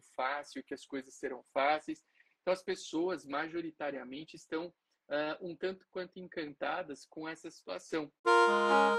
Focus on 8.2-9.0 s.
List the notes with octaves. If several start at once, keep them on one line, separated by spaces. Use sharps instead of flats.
F4 A#4
G#3
C#4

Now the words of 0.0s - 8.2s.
fácil, que as coisas serão fáceis. Então, as pessoas, majoritariamente, estão uh, um tanto quanto encantadas com essa situação.